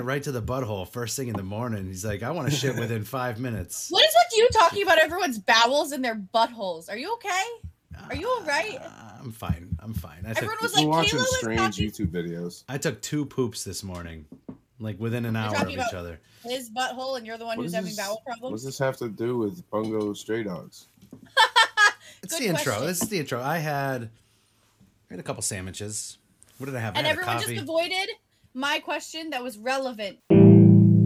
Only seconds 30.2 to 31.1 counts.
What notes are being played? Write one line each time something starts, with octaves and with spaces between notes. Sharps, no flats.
A2 E3 G3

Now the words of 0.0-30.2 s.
right to the butthole first thing in the morning. He's like, I want to shit within five minutes. What is with you talking about everyone's bowels and their buttholes? Are you okay? Are you all right? Uh, I'm fine. I'm fine. I Everyone took, was We're like, watching Kayla was strange talking YouTube videos. I took two poops this morning, like within an hour of each other. his butthole, and you're the one What who's having this- bowel problems. What does this have to do with Bungo Stray Dogs? It's Good the intro. question. This is the intro. I had, I had a couple sandwiches. What did I have? I And had a everyone coffee. just avoided my question that was relevant